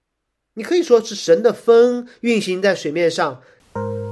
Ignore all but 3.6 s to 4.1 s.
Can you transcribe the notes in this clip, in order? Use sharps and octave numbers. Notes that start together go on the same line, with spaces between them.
G#2 A#4 C5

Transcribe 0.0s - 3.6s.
你可以说是神的风运行在水面上，